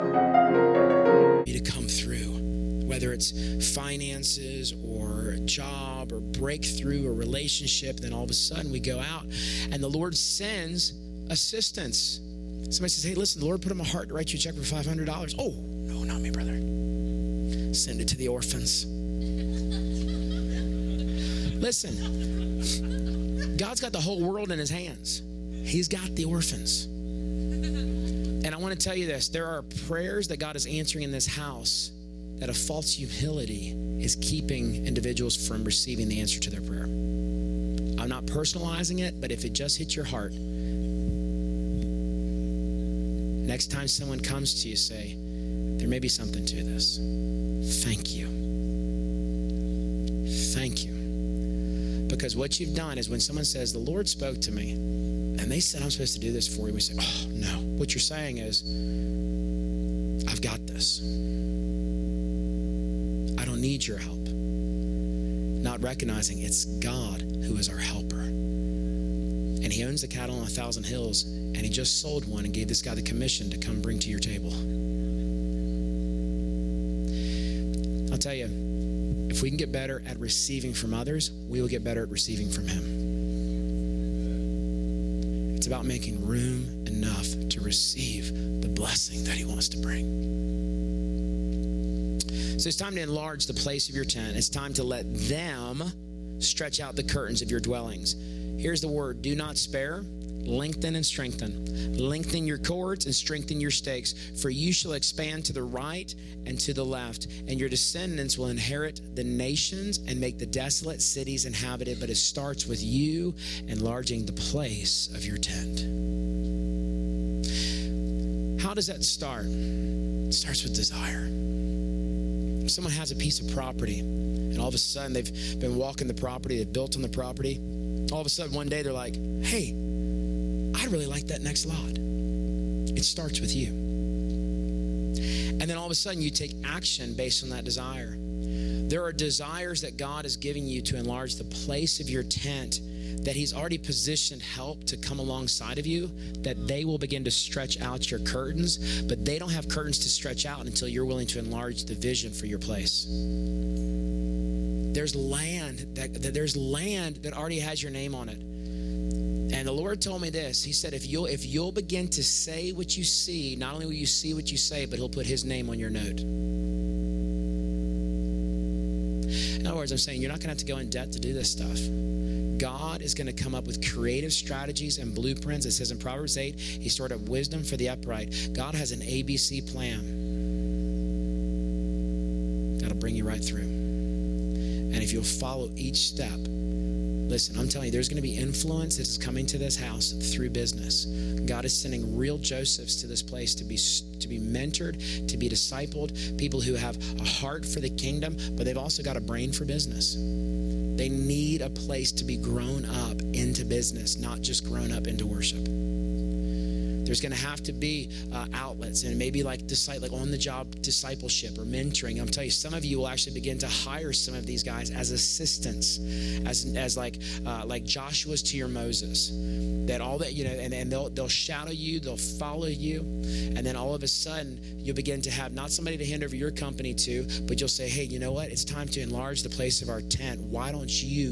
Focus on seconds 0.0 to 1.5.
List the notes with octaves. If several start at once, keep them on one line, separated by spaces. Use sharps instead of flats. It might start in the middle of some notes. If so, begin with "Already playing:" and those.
Already playing: F2 C#3 F3 D#5
F2 F#5
F5
C#3 F3
A#4
F2 C#5
C#5
C#3 F3 A#4
A#4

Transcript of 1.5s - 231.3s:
you to come through whether it's finances or a job or breakthrough or relationship, then all of a sudden we go out and the Lord sends assistance. Somebody says, Hey, listen, the Lord put in my heart to write you a check for $500. Oh, no, not me, brother. Send it to the orphans. Listen, God's got the whole world in his hands, He's got the orphans. And I want to tell you this there are prayers that God is answering in this house that a false humility is keeping individuals from receiving the answer to their prayer. I'm not personalizing it, but if it just hits your heart, next time someone comes to you, say, There may be something to this. Thank you. Thank you. Because what you've done is when someone says, The Lord spoke to me, and they said, I'm supposed to do this for you, we say, Oh, no. What you're saying is, I've got this I don't need your help. Not recognizing it's God who is our helper. And He owns the cattle on a thousand hills, and He just sold one and gave this guy the commission to come bring to your table. I'll tell you, if we can get better at receiving from others, we will get better at receiving from Him. It's about making room enough to receive the blessing that He wants to bring. So it's time to enlarge the place of your tent. It's time to let them stretch out the curtains of your dwellings. Here's the word do not spare, lengthen and strengthen. Lengthen your cords and strengthen your stakes, for you shall expand to the right and to the left, and your descendants will inherit the nations and make the desolate cities inhabited. But it starts with you enlarging the place of your tent. How does that start? It starts with desire someone has a piece of property and all of a sudden they've been walking the property, they've built on the property. All of a sudden one day they're like, hey, really like that next lot. It starts with you. And then all of a sudden you take action based on that desire. There are desires that God is giving you to enlarge the place of your tent that He's already positioned help to come alongside of you, that they will begin to stretch out your curtains, but they don't have curtains to stretch out until you're willing to enlarge the vision for your place. There's land that, that there's land that already has your name on it. And the Lord told me this. He said, if you'll if you'll begin to say what you see, not only will you see what you say, but He'll put His name on your note. In other words, I'm saying you're not going to have to go in debt to do this stuff. God is going to come up with creative strategies and blueprints. It says in Proverbs 8, He stored up wisdom for the upright. God has an ABC plan that'll bring you right through. And if you'll follow each step, listen, I'm telling you, there's going to be influence that is coming to this house through business. God is sending real Josephs to this place to be to be mentored, to be discipled, people who have a heart for the kingdom, but they've also got a brain for business. They need a place to be grown up into business, not just grown up into worship. There's going to have to be uh, outlets and maybe like like on the job discipleship or mentoring. I'm telling you, some of you will actually begin to hire some of these guys as assistants, as as like uh, like Joshua's to your Moses. That all that you know, and, and they'll they'll shadow you, they'll follow you, and then all of a sudden you'll begin to have not somebody to hand over your company to, but you'll say, hey, you know what? It's time to enlarge the place of our tent. Why don't you